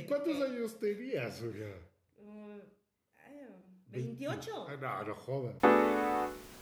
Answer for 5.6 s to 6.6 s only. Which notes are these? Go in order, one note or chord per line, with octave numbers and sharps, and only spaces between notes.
A3 B3 D4 F#4 G#4 A4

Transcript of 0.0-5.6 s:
¿Y cuántos años tenías, Olga? 28. Ah, no, no jodas.